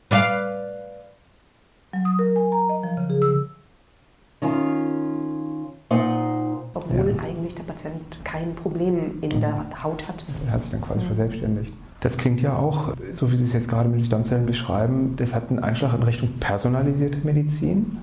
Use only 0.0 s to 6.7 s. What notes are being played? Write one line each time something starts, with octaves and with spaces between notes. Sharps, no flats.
B4 D5 F5
F#3
D#6
A#4
G#5
A#5
D#5
F3
C#3
G#4
E6
D#3 C#4 F4
A#2 D#4 C5 F#5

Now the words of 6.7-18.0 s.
obwohl ja. eigentlich der Patient kein Problem in der Haut hat. Er hat sich dann quasi mhm. verselbstständigt. Das klingt ja auch, so wie Sie es jetzt gerade mit den Stammzellen beschreiben, das hat einen Einschlag in Richtung personalisierte Medizin.